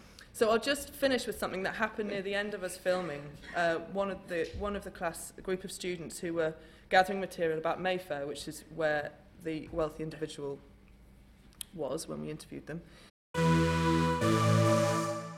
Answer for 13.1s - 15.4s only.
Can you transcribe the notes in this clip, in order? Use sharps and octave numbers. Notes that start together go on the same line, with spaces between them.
E2 E3 B4
A2 E3 D5
D5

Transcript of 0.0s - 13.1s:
So I'll just finish with something that happened near the end of us filming. Uh, one of the one of the class, a group of students who were gathering material about Mayfair, which is where the wealthy individual was when we interviewed them.